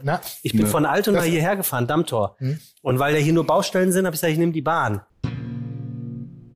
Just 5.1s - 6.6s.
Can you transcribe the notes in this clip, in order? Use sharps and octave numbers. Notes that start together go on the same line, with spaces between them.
A#2 C#3 F3 A#3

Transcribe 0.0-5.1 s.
Na? Ich bin von Altona hierher gefahren, Dammtor. Und weil ja hier nur Baustellen sind, habe ich gesagt, ich nehme die Bahn.